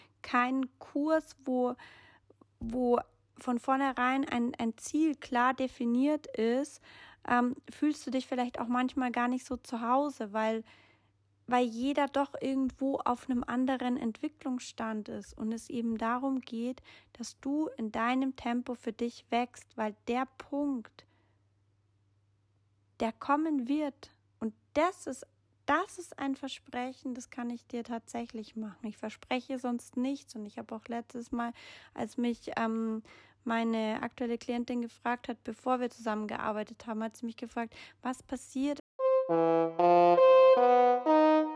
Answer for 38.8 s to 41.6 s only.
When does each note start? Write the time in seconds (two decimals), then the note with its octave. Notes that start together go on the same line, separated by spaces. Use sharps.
39.00 C5
39.29 E3
39.79 F3
40.17 C5
40.57 B3
41.06 D#4